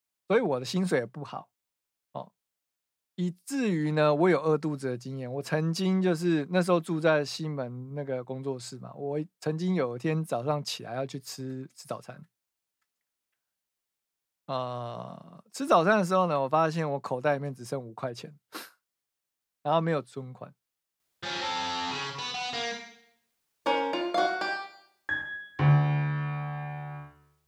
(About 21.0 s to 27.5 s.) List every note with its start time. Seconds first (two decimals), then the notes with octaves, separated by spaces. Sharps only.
21.23 F3 C#4
21.41 C4 A4
21.91 C#3
22.19 B3
22.34 B3
22.53 A#3
23.66 C#4 A#4 C5
23.93 F4
24.14 F#4 F5
24.41 G4
25.09 G#6
25.59 D2